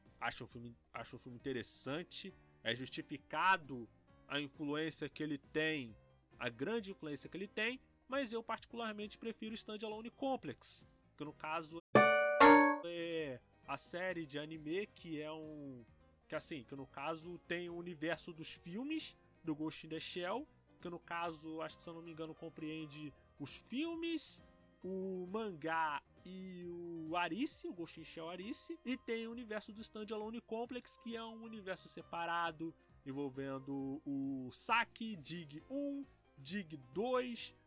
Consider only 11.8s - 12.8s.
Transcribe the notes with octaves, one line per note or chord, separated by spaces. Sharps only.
D5 F#5
D4 A#4 C#5